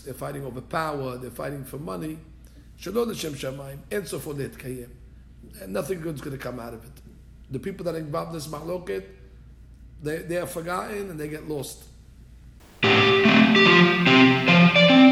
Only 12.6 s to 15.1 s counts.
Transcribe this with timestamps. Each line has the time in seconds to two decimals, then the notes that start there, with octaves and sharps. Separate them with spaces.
12.84 A2 G4
13.25 A3 C4
13.56 G4
13.65 F3 F4
14.07 C4 G4
14.48 F3 C5
14.76 D5
14.90 C4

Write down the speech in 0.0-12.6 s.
They're fighting over power, they're fighting for money. Shalol Hashem Shamayim, and so forth, and nothing good's going to come out of it. The people that are involved in this mahloket, they, they are forgotten and they get lost.